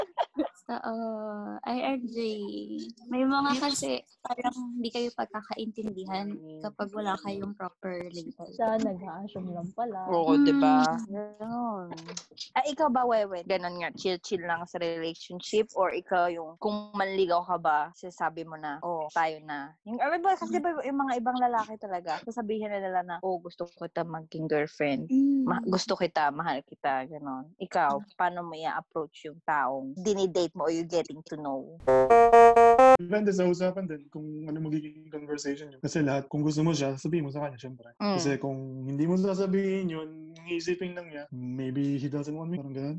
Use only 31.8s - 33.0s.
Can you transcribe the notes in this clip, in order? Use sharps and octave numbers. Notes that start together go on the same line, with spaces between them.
C3
A#3
A#3
A#3
C4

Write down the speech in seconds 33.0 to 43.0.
Depende sa usapan din kung ano magiging conversation yun. Kasi lahat, kung gusto mo siya, sabihin mo sa kanya, syempre. Mm. Kasi kung hindi mo sasabihin yun, iisipin lang niya, maybe he doesn't want me, parang ganun.